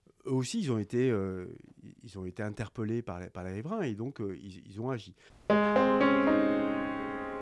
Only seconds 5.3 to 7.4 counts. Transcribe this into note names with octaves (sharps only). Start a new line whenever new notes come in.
G#3
C4
C#4
D#4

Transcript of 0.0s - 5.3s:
eux aussi, ils ont été, euh, ils ont été interpellés par par les riverains et donc euh, ils, ont agi.